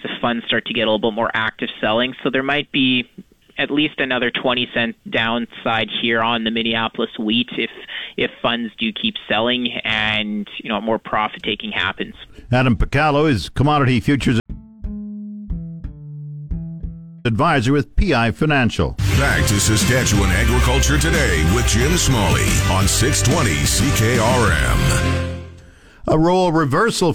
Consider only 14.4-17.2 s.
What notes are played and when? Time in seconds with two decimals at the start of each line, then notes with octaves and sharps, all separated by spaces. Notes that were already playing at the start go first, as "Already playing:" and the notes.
14.50 A3
14.84 G#3
15.50 E3
15.84 D3
16.51 E3
16.83 E3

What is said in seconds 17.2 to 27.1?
advisor with PI Financial. Back to Saskatchewan Agriculture Today with Jim Smalley on 620 CKRM. A role reversal